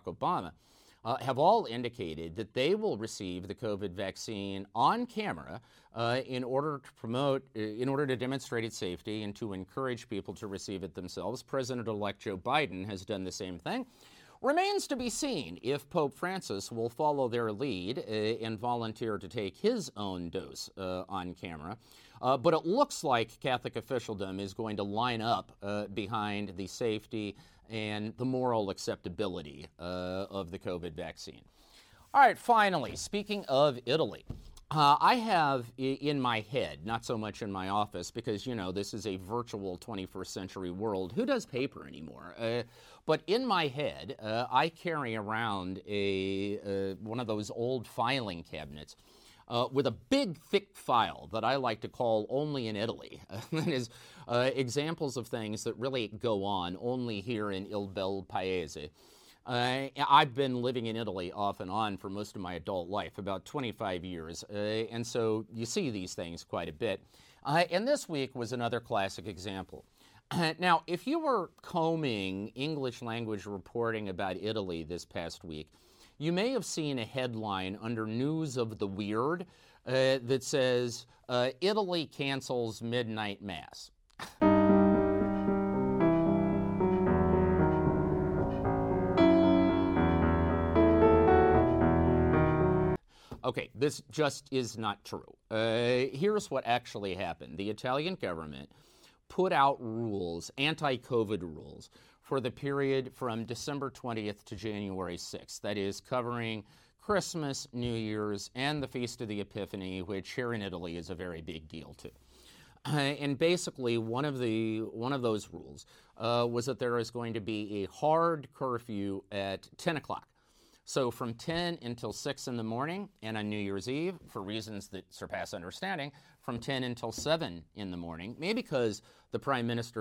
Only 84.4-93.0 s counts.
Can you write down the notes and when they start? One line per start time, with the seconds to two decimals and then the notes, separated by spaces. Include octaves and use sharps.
84.42 G2 D#4
84.69 G3
84.94 G3
85.21 G3
85.47 G3
85.74 C3
86.00 E3 E4
86.26 G2
86.53 G2
86.80 F#3
87.06 E2
87.33 F#3
87.59 D#3
87.85 G1
88.12 F#3
88.38 A1
88.64 A1
88.91 F#3
89.17 F#2 E4
89.43 F#2
89.69 F#2
89.96 E2
90.22 E2
90.50 E2
90.75 A3 E4
91.02 D#2 A4
91.28 D#2 F#4
91.54 B2 E4
91.81 E2
92.07 B2
92.33 D#3
92.60 F#3